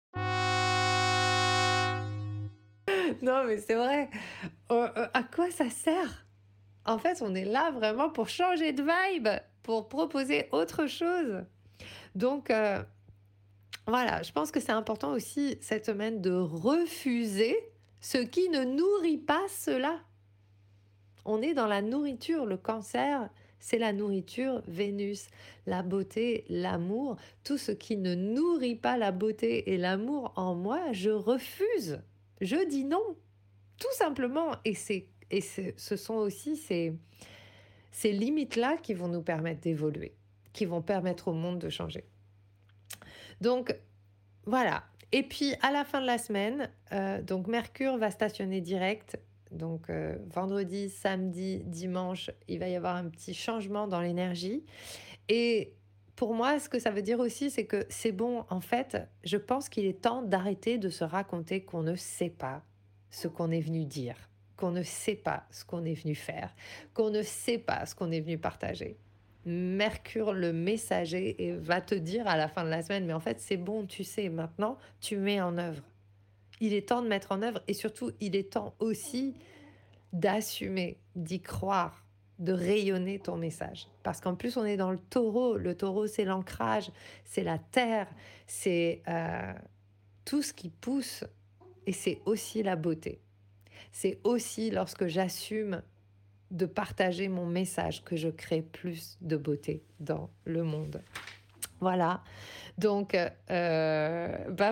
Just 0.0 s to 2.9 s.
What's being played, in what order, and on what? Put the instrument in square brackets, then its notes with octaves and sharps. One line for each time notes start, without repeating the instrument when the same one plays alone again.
[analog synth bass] G#2 [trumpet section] C4 F#4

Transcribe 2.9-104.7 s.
Non, mais c'est vrai. Euh, euh, à quoi ça sert? En fait, on est là vraiment pour changer de vibe, pour proposer autre chose. Donc, euh, voilà, je pense que c'est important aussi cette semaine de refuser ce qui ne nourrit pas cela. On est dans la nourriture. Le cancer, c'est la nourriture, Vénus, la beauté, l'amour. Tout ce qui ne nourrit pas la beauté et l'amour en moi, je refuse. Je dis non. Tout simplement. Et, c'est, et ce sont aussi ces, limites-là qui vont nous permettre d'évoluer, qui vont permettre au monde de changer. Donc, voilà. Et puis, à la fin de la semaine, euh, donc Mercure va stationner direct donc euh, vendredi, samedi, dimanche, il va y avoir un petit changement dans l'énergie. Et pour moi, ce que ça veut dire aussi, c'est que c'est bon, en fait, je pense qu'il est temps d'arrêter de se raconter qu'on ne sait pas ce qu'on est venu dire, qu'on ne sait pas ce qu'on est venu faire, qu'on ne sait pas ce qu'on est venu partager. Mercure, le messager, va te dire à la fin de la semaine, mais en fait, c'est bon, tu sais, maintenant, tu mets en œuvre il est temps de mettre en œuvre et surtout, il est temps aussi d'assumer, d'y croire, de rayonner ton message. Parce qu'en plus, on est dans le taureau. Le taureau, c'est l'ancrage, c'est la terre, c'est euh, tout ce qui pousse et c'est aussi la beauté. C'est aussi lorsque j'assume de partager mon message que je crée plus de beauté dans le monde. Voilà. Donc, euh, ben